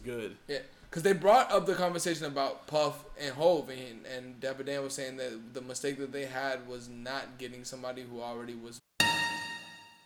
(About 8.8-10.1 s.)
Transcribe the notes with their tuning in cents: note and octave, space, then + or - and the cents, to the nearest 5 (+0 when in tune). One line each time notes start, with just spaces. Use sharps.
A#5 -5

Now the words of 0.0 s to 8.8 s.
good. Yeah, because they brought up the conversation about Puff and Hov, and and Dapper Dan was saying that the mistake that they had was not getting somebody who already was